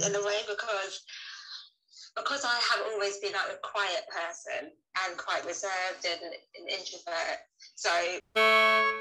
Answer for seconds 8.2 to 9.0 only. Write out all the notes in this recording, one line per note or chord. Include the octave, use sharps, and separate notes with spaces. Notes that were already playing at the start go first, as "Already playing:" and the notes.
A3 C#5 C#6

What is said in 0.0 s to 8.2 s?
in a way because because I have always been like a quiet person and quite reserved and an introvert. So